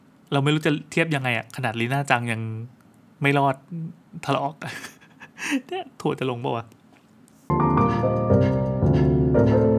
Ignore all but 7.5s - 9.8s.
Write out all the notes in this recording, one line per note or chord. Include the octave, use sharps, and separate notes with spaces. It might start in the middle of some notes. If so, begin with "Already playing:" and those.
Already playing: D#2 D3 F3 C4 A5 C6
A#5 D6
A#2 G3 A#3 A#5 D6
C5 D#5
C2 C3 G3 C4 A#4 D5
D2 C3 F3
A2 A3 C4 A#4 D5
A4 C5